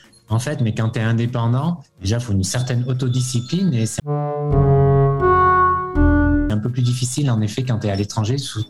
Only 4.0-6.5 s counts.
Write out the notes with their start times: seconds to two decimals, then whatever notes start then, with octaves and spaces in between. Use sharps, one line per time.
4.04 D3
4.50 E1 F#2 C#3
5.20 F2 C#3 F#4
5.95 E1 A1 D4